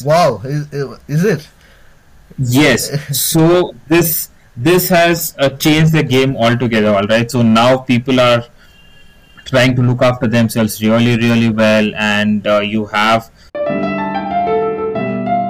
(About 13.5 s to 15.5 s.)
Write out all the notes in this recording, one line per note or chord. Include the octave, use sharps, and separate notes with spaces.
D5
D3 G3 E5
E5
A5
G5
F5
A4
A4
A4
B2 G3 E5
F5